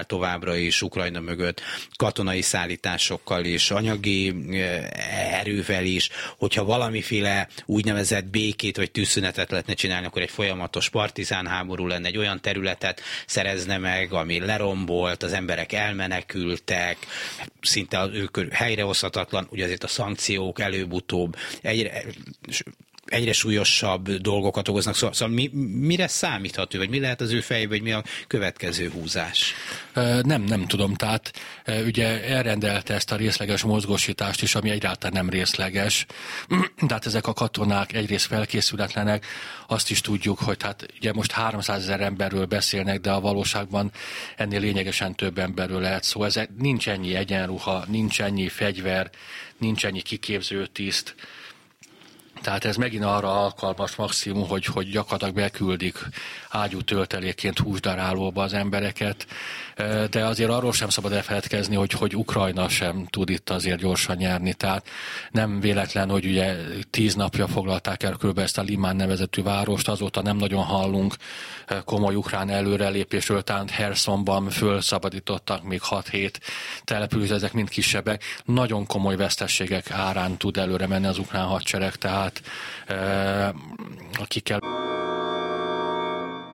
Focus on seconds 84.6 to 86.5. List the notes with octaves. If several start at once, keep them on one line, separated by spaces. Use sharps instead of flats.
F2 B2 A#3 D#4 C#6 D6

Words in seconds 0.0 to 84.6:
továbbra is Ukrajna mögött katonai szállításokkal és anyagi eh, erővel is. Hogyha valamiféle úgynevezett békét vagy tűzszünetet lehetne csinálni, akkor egy folyamatos partizán háború lenne, egy olyan terület, területet szerezne meg, ami lerombolt, az emberek elmenekültek, szinte az ő helyrehozhatatlan, ugye azért a szankciók előbb-utóbb egyre egyre súlyosabb dolgokat okoznak. Szóval, szóval mi, mire számítható, vagy mi lehet az ő fejében, vagy mi a következő húzás? Nem, nem tudom. Tehát ugye elrendelte ezt a részleges mozgósítást is, ami egyáltalán nem részleges. Tehát ezek a katonák egyrészt felkészületlenek, azt is tudjuk, hogy hát ugye most 300 ezer emberről beszélnek, de a valóságban ennél lényegesen több emberről lehet szó. Ez nincs ennyi egyenruha, nincs ennyi fegyver, nincs ennyi kiképző tiszt, Tehát ez megint arra alkalmas maximum, hogy, hogy gyakorlatilag beküldik ágyú tölteléként húsdarálóba az embereket, de azért arról sem szabad elfeledkezni, hogy, hogy Ukrajna sem tud itt azért gyorsan nyerni. Tehát nem véletlen, hogy ugye tíz napja foglalták el kb. ezt a Limán nevezetű várost, azóta nem nagyon hallunk komoly ukrán előrelépésről, tehát Hersonban fölszabadítottak még 6-7 település, ezek mind kisebbek. Nagyon komoly vesztességek árán tud előre menni az ukrán hadsereg, tehát e, akikkel